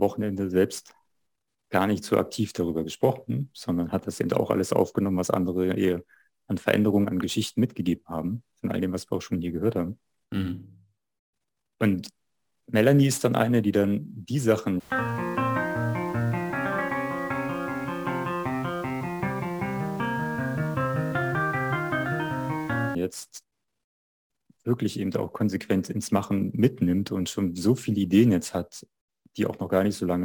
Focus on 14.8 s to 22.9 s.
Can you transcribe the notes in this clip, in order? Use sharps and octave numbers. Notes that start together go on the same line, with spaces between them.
C4
A#2 A#3
F3
A#2 C4
F3 D#4
A#2
F3
A#2
F3
C3 C#4
G3
F3
C#4
C3 C#4
F3
C3 C#4
F3
C3
F3
C3 F3
F3
C3
F3
C3
F3
C3 G3
F3
C3 G3
D#3
C3 A#3
D#3
C3
D#3
C3 C4
D#3
C3 F4
D#3 G4
C3 G4
D#3 F4
C3 D#4
F4
D#3
D#4
C3
D#3
A#2 C#4